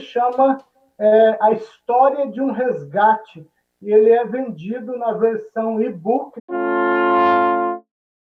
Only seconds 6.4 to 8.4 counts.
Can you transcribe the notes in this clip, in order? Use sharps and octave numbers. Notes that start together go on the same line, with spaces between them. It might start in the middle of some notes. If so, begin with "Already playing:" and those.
A3 C#4 F4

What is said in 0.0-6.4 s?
chama é, A História de um Resgate, e ele é vendido na versão e-book